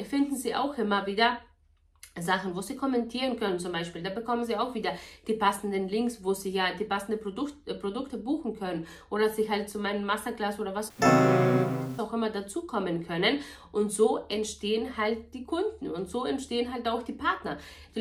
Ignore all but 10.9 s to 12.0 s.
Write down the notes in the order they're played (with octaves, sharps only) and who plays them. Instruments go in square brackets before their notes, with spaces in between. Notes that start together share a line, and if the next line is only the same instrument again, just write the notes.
[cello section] C3 [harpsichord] D#3 A4 [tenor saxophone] F#3 [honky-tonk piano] B3 F5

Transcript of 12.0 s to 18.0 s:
auch immer dazukommen können. Und so entstehen halt die Kunden und so entstehen halt auch die Partner. Die